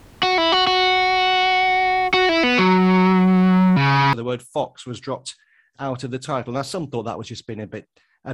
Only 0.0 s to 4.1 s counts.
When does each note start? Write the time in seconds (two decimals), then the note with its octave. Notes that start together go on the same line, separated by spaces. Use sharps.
0.23 F#4
0.38 E4
0.52 F#4
0.67 F#4
2.14 F#4
2.29 E4
2.43 B3
2.59 F#3
3.76 C#3